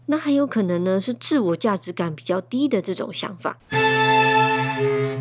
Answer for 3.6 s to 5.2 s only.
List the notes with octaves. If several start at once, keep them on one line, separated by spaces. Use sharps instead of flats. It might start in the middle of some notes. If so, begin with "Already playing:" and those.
C3 A4 A5
G#4